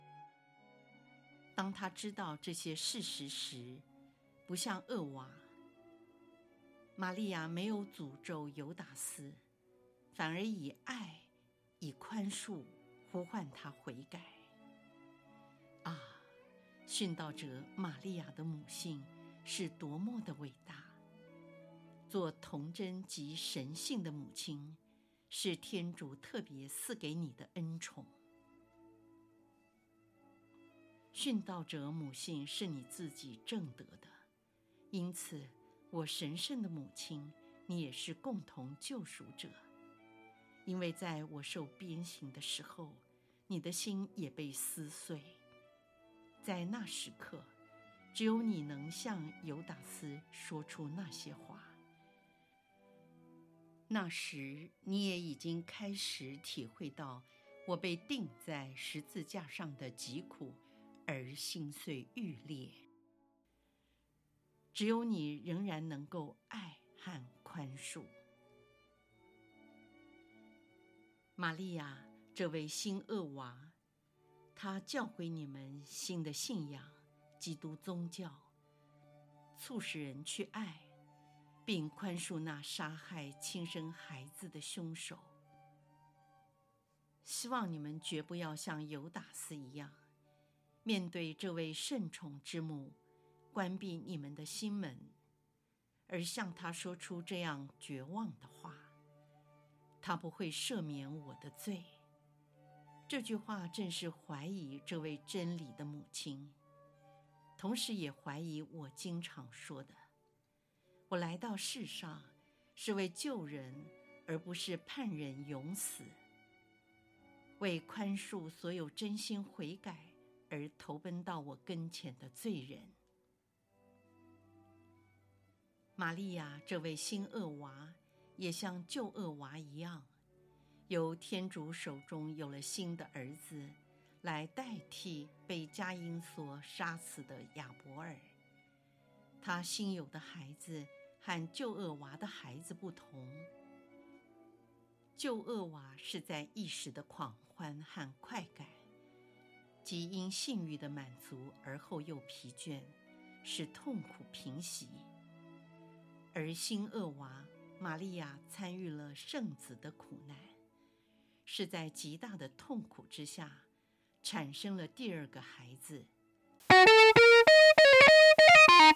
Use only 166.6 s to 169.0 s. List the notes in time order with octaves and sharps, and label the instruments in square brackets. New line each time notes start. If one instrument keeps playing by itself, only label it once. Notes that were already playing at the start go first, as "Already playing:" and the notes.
[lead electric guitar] F#4
A4
A#4
D#5
D#5
C#5
C5
C#5
D#5
D#5
F5
D#5
F4
D#4